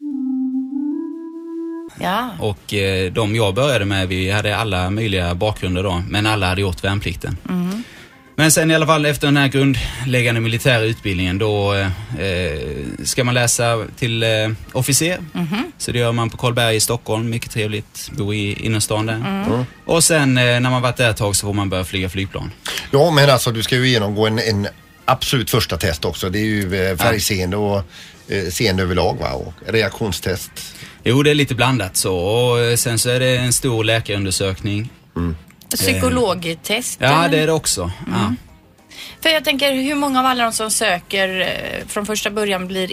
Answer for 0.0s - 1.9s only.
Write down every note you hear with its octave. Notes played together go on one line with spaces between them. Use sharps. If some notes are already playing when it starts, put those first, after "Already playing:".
D4
C4
C4
D4
E4
E4
E4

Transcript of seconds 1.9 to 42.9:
Ja. Och eh, de jag började med, vi hade alla möjliga bakgrunder då, men alla hade gjort värnplikten. Mm. Men sen i alla fall efter den här grundläggande militära utbildningen då eh, ska man läsa till eh, officer. Mhm. Så det gör man på Karlberg i Stockholm, mycket trevligt, bo i innerstan där. Mm. Och sen eh, när man varit där ett tag så får man börja flyga flygplan. Ja, men alltså du ska ju genomgå en, en absolut första test också. Det är ju eh, färgseende och eh, seende överlag va? och reaktionstest. Jo, det är lite blandat så. Och eh, sen så är det en stor läkarundersökning. Psykologtest? Ja, det är det också. Ja. För jag tänker, hur många av alla de som söker eh, från första början blir